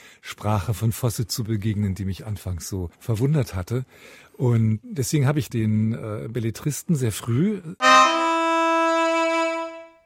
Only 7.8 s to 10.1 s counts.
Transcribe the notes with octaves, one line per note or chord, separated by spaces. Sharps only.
C4 D#5
E4